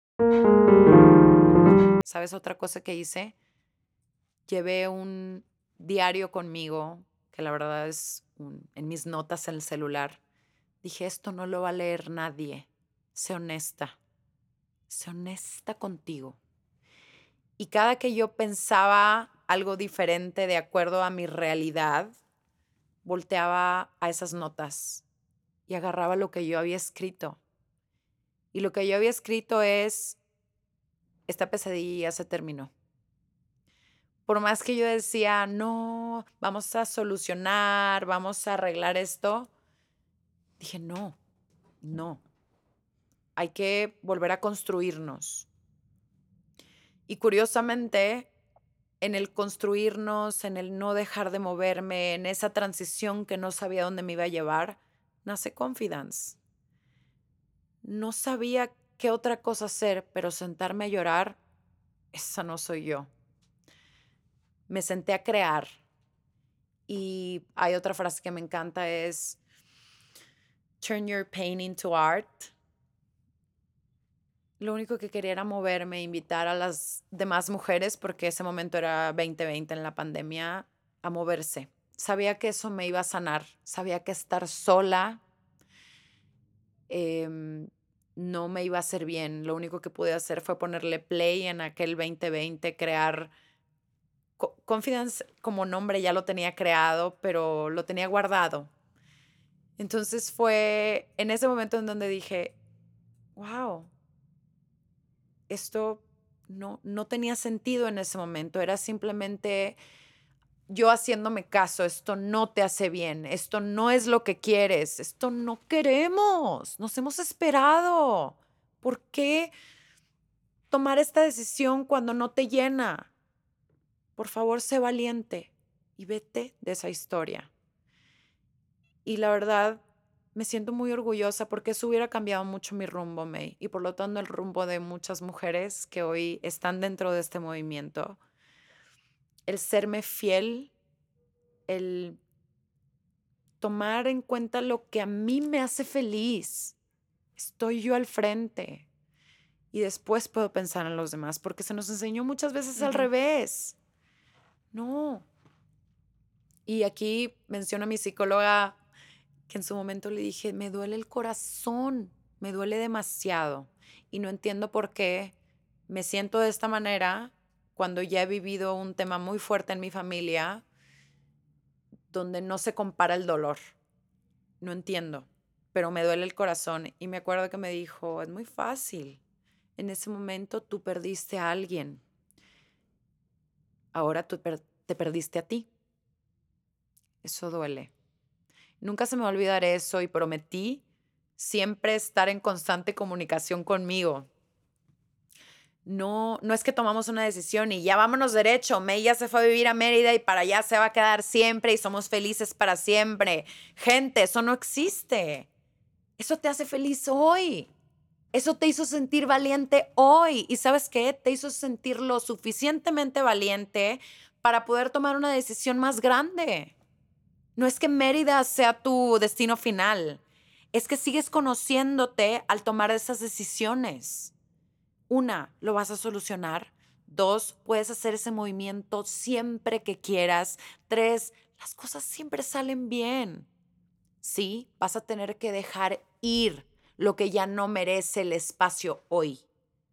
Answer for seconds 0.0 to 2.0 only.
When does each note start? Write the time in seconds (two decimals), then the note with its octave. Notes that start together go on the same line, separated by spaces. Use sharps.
0.19 A#3
0.44 G#3
0.68 G3
0.87 D#3
0.92 F3
1.55 F3
1.66 G3